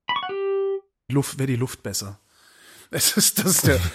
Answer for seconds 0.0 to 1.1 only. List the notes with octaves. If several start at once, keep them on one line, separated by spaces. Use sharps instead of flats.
B5
C#6
F#5
G4